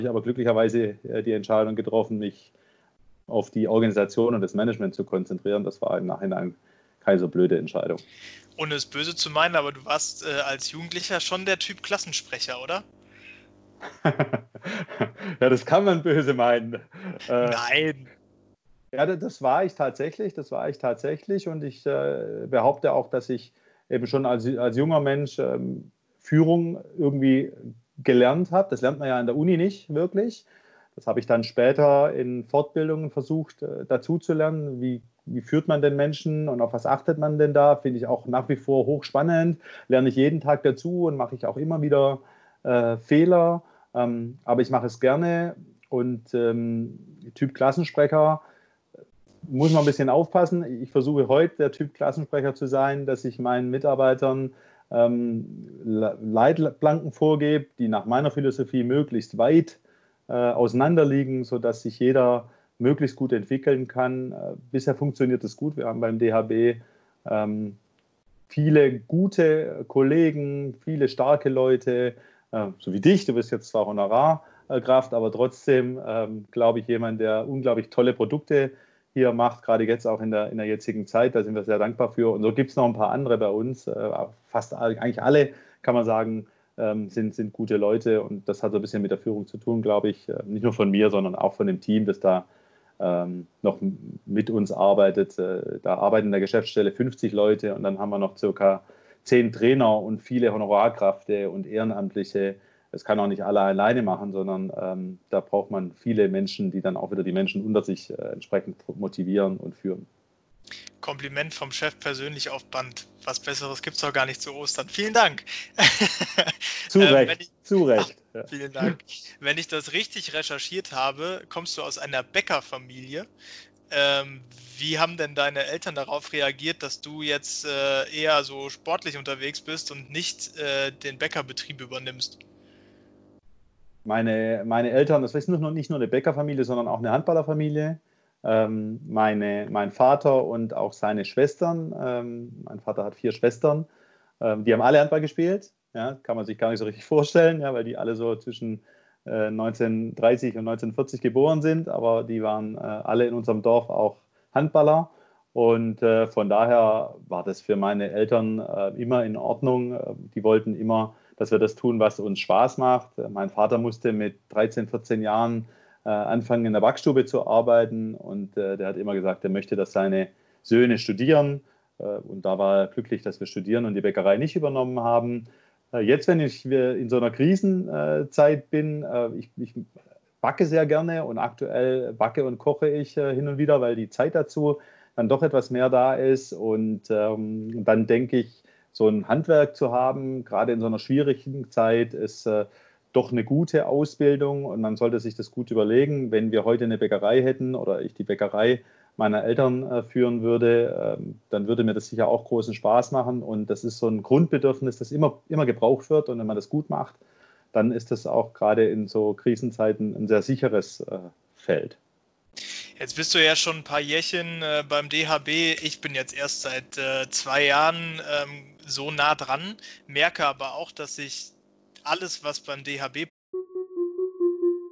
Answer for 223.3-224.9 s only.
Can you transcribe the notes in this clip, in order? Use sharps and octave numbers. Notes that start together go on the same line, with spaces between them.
F#4
F#4
F4
F#4
F4
F4